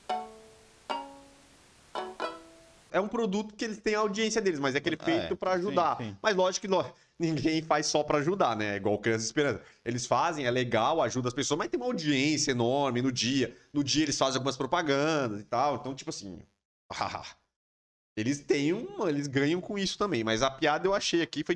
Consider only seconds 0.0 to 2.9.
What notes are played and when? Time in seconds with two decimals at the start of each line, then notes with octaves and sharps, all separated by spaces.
0.09 A3 F#5
0.90 C#4 A#5
1.95 F#3 A3 E4
2.20 E4 B4 E5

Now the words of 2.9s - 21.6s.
É um produto que eles têm a audiência deles, mas é aquele Ah, feito é. pra Sim, ajudar. sim. Mas lógico que ninguém faz só pra ajudar, né? É igual Criança Esperança. Eles fazem, é legal, ajuda as pessoas, mas tem uma audiência enorme no dia. No dia eles fazem algumas propagandas e tal. Então, tipo assim. Eles têm uma, eles ganham com isso também, mas a piada eu achei aqui, foi